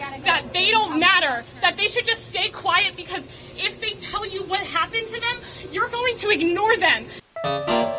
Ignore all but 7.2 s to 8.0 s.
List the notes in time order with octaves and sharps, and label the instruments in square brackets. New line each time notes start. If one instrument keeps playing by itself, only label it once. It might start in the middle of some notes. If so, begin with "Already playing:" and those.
[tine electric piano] E5
[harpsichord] C#3 [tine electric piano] D5
[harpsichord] G3 A#3 D4 F4 [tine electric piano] E5
[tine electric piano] C#5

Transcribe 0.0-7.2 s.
that they don't matter, that they should just stay quiet because if they tell you what happened to them, you're going to ignore them.